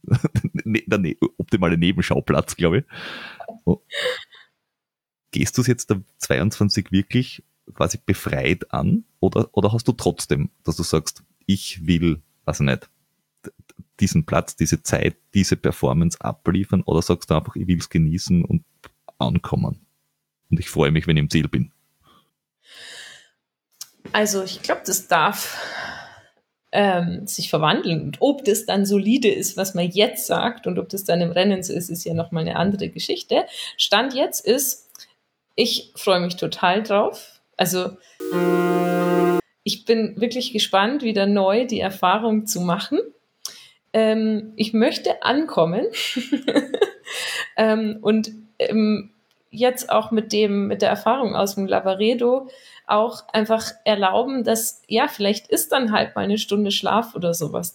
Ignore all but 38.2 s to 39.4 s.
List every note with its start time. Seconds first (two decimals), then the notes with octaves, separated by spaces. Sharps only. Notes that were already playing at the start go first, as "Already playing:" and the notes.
Already playing: D#4 F#4 A#4
38.31 F3 D#4 F#4 A#4
39.00 D#4 F#4 A#4